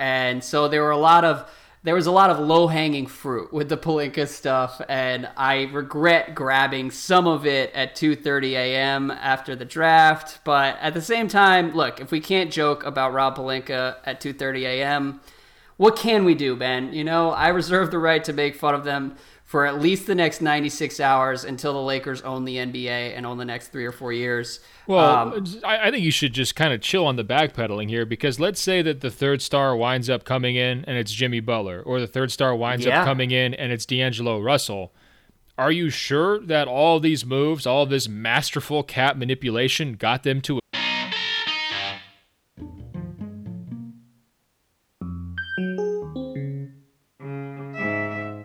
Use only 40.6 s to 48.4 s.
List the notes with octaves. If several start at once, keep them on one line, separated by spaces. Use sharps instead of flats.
B1 D#4
A4 A#5
D#4
G2
A1 E2 D4
C#2 A#2
D2 G#2 D#3 F3
G2 G#3
A2 F3
B2 A#3
F2
G6
F#3
G#4
D#2
C4
C#3
C#3
G#2 E5